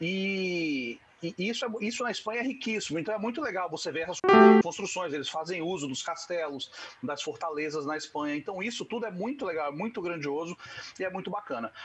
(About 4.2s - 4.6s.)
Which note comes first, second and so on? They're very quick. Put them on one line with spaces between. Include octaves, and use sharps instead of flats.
F#4 G4 A3